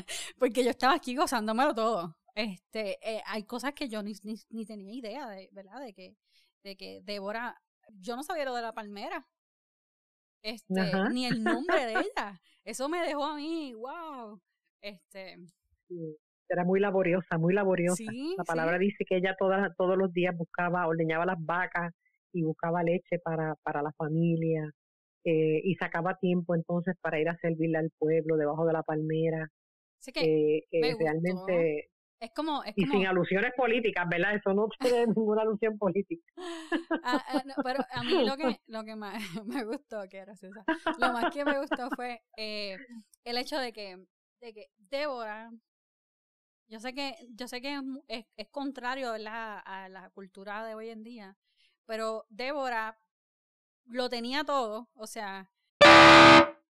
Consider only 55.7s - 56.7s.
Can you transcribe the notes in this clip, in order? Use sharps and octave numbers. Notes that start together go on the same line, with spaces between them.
E4 D5